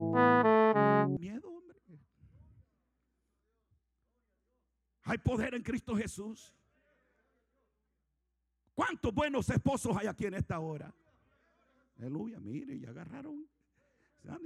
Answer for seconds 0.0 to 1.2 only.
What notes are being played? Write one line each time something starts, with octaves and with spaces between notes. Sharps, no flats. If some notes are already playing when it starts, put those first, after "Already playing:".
Already playing: A2 E3
B3
A3
C#3 F#3 G#3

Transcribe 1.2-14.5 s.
miedo, hombre. Hay poder en Cristo Jesús. ¿Cuántos buenos esposos hay aquí en esta hora? Aleluya, mire, ya agarraron.